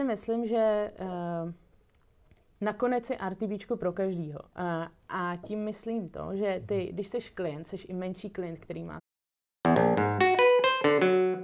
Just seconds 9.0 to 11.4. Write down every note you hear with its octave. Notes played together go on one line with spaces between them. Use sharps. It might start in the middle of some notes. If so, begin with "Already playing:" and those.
E2
A#1
G#2
F#4
B4
C5
D3
F#3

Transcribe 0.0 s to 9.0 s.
myslím, že uh, Nakonec je RTB pro každýho. A, a tím myslím to, že ty, když jsi klient, jsi i menší klient, který má